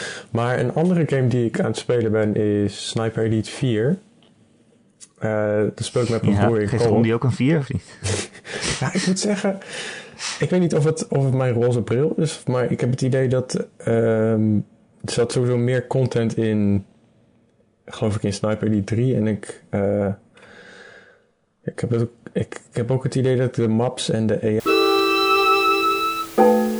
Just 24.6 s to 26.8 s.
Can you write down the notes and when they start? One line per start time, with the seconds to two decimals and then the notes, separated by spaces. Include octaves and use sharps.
24.66 E4 G4 A4 E6
26.38 A3 F#4 A4 B4 G5 A5